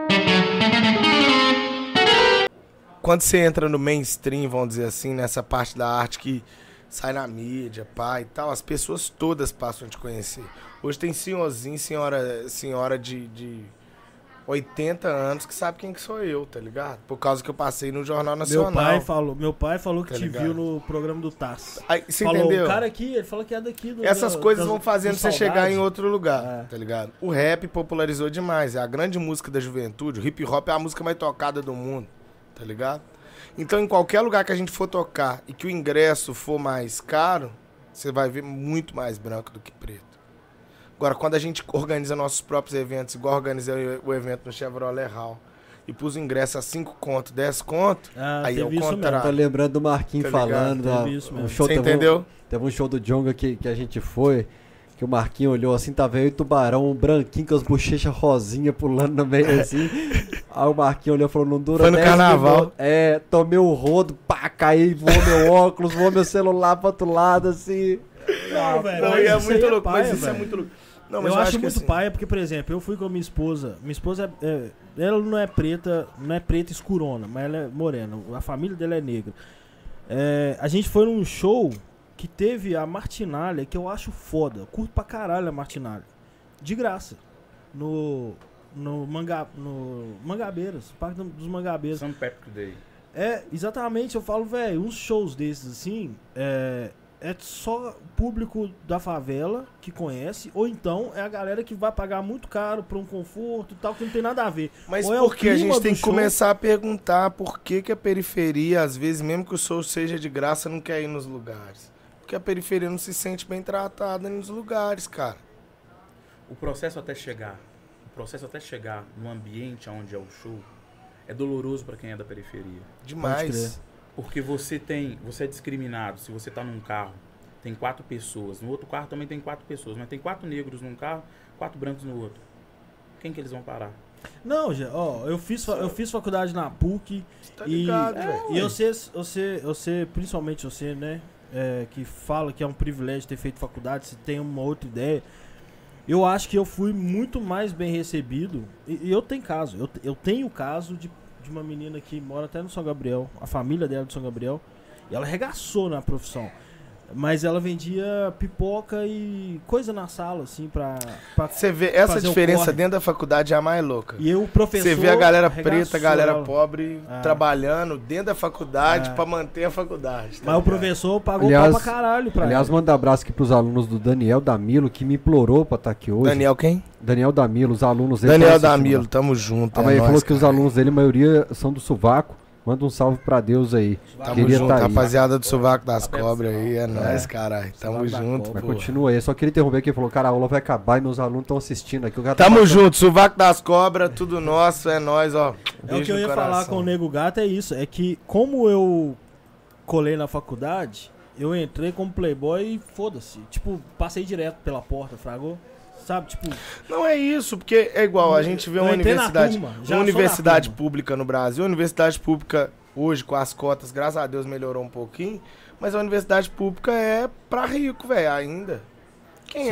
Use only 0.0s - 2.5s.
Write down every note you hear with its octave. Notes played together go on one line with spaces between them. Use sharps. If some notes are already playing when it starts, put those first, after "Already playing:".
Already playing: D#4
G3
F#3 A4
A3
A#3
A3
G#4
D#4
D4
C#4
C4
F#4 A4
G#4 A#4
G4 B4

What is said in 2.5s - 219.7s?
Quando você entra no mainstream, vamos dizer assim, nessa parte da arte que sai na mídia, pai e tal, as pessoas todas passam a te conhecer. Hoje tem senhorzinho, senhora, senhora de, de 80 anos que sabe quem que sou eu, tá ligado? Por causa que eu passei no Jornal Nacional. Meu pai falou, meu pai falou que Tá te ligado? viu no programa do TAS. Aí, você falou, entendeu? o cara aqui, ele falou que é daqui do Essas do- coisas das- vão fazendo do você chegar em outro lugar, É. tá ligado? O rap popularizou demais, é a grande música da juventude. O hip hop é a música mais tocada do mundo, tá ligado? Então, em qualquer lugar que a gente for tocar e que o ingresso for mais caro, você vai ver muito mais branco do que preto. Agora, quando a gente organiza nossos próprios eventos, igual organizei o evento no Chevrolet Hall, e pus o ingresso a 5 conto, 10 conto, Ah, Aí é isso contrário. Tô lembrando do Marquinhos Tá falando. da- um show, você teve um- entendeu? Teve um show do Jonga que, que a gente foi, que o Marquinho olhou assim, tava eu e o Tubarão, um branquinho com as bochechas rosinha pulando no meio assim. Aí o Marquinho olhou e falou, não dura Foi no 10 carnaval. minutos. É, tomei o rodo, pá, caí, voou meu óculos, voou meu celular pro outro lado, assim. Não, velho. Não, mas é isso muito louco, mas paia, isso é velho. muito louco. Não, eu, acho, que muito assim- paia, porque, por exemplo, eu fui com a minha esposa. Minha esposa é, é- Ela não é preta, não é preta escurona, mas ela é morena. A família dela é negra. É, a gente foi num show que teve a Martinalha, que eu acho foda. Eu curto pra caralho a Martinalha. De graça. No. No, manga, no Mangabeiras, Parque dos Mangabeiras. São Patrick Day. É, exatamente, eu falo, velho, uns shows desses assim, é, é só público da favela que conhece, ou então é a galera que vai pagar muito caro pra um conforto e tal, que não tem nada a ver. Mas Ou é o porque a clima gente tem que show. começar a perguntar por que, que a periferia, às vezes, mesmo que o show seja de graça, não quer ir nos lugares. Porque a periferia não se sente bem tratada nos lugares, cara. O processo até chegar, o processo até chegar no ambiente onde é o show, é doloroso pra quem é da periferia. Demais. Porque você tem, você é discriminado. Se você tá num carro, tem quatro pessoas. No outro carro também tem quatro pessoas, mas tem quatro negros num carro, quatro brancos no outro. Quem que eles vão parar? Não, já, ó, eu fiz, eu fiz faculdade na PUC Tá e, ligado, é, velho? e você, você, você, principalmente você, né, é, que fala que é um privilégio ter feito faculdade, você tem uma outra ideia. Eu acho que eu fui muito mais bem recebido. E, e eu tenho caso. Eu, eu tenho caso de, de uma menina que mora até no São Gabriel. A família dela é do São Gabriel. E ela arregaçou na profissão. Mas ela vendia pipoca e coisa na sala, assim, pra. pra Você vê, essa Fazer o diferença dentro da faculdade é a mais louca. e o professor. Você vê a galera preta, a galera ela. pobre Ah. trabalhando dentro da faculdade Ah. pra manter a faculdade. tá Mas o ligado? professor pagou Aliás- pau pra caralho pra Aliás, ela. manda abraço aqui pros alunos do Daniel Damilo, que me implorou pra estar aqui hoje. Daniel quem? Damilo Damilo, os alunos dele. Daniel. Damilo, tamo junto. Ah, é mas ele falou que os cara. alunos dele, a maioria, são do Sovaco. Manda um salve pra Deus aí. Tamo Queria junto, tá aí. rapaziada do Sovaco das. Cobras aí. É nóis, caralho. Tamo Sovaco da junto. Mas continua aí. Só queria interromper aqui. Falou, cara, a aula vai acabar e meus alunos estão assistindo aqui. O cara tá Tamo passando- junto, Sovaco das Cobras, tudo nosso, é nóis, ó. É o que eu ia falar com o Nego Gato é isso. É que como eu colei na faculdade, eu entrei como playboy e foda-se. Tipo, passei direto pela porta, fragou. Sabe, tipo, Não é isso, porque é igual, a gente vê uma universidade, turma, uma universidade pública no Brasil, a universidade pública hoje com as cotas, graças a Deus melhorou um pouquinho, mas a universidade pública é pra rico, velho, ainda. Quem Sim.